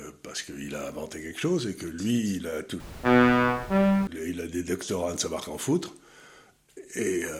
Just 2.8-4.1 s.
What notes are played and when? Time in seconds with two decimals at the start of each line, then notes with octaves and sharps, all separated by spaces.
3.05 B2
3.70 G3